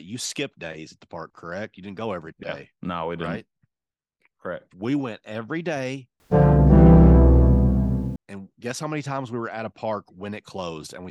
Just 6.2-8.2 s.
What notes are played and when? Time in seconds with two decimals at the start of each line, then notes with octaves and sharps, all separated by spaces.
6.32 C2 B2 D3 F3
6.70 E3 G3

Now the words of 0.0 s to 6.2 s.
You skipped days at the park, correct? You didn't go every day. Yeah. no, we didn't. right? Correct. We went every day.